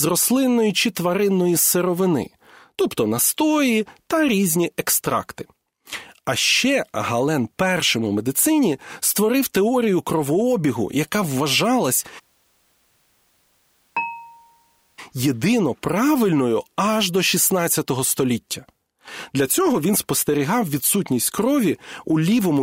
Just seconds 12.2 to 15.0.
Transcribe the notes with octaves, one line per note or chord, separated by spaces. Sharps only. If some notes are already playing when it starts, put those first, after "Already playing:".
A#5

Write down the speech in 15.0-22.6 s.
єдино правильною аж до 16 століття. Для цього він спостерігав відсутність крові у лівому